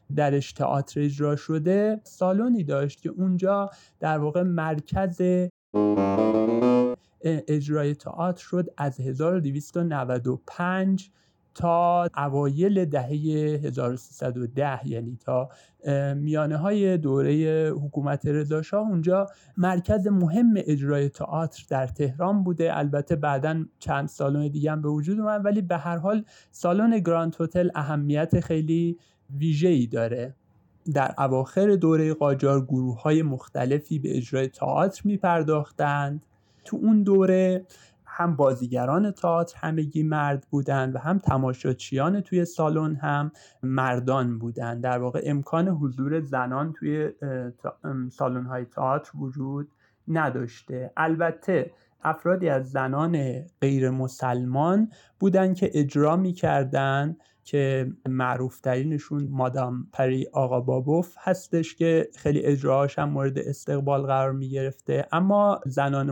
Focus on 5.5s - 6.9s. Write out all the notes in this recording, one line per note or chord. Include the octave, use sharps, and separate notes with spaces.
G#2
G2
A2
A2
A#2
B2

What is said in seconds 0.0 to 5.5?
درش تئاتر اجرا شده سالونی داشت که اونجا در واقع مرکز